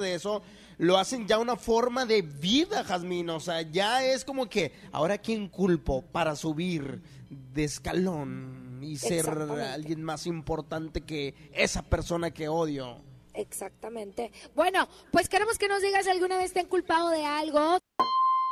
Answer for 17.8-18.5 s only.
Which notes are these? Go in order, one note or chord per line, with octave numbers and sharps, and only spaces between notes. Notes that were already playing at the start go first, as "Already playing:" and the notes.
C6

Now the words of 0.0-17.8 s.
de eso, lo hacen ya una forma de vida, Jazmín. O sea, ya es como que, ahora quién culpo para subir de escalón y ser alguien más importante que esa persona que odio. Exactamente. Bueno, pues queremos que nos digas si alguna vez te han culpado de algo